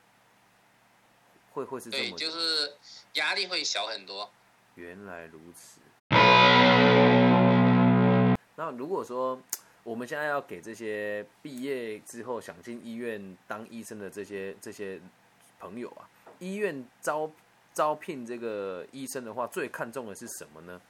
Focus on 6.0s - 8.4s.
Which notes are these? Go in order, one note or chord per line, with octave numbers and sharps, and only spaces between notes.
B1 B4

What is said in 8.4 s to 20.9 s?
那如果说我们现在要给这些毕业之后想进医院当医生的这些这些朋友啊，医院招招聘这个医生的话，最看重的是什么呢？